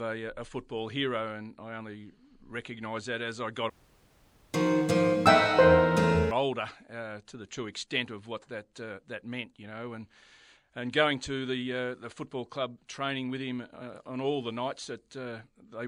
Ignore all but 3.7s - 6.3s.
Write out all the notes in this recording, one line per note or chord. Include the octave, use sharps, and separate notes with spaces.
D#3 F3 F#4
G#2 F3 A#3
D#4 A4 E5 F#5 G5 E6
E2 A#4 C5
A3 C#4 G#4